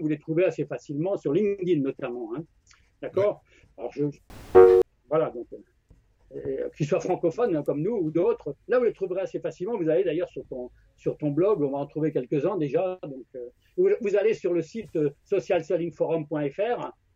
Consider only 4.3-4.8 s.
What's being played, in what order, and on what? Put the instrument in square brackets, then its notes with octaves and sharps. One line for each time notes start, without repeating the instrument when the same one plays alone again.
[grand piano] F#4 A#4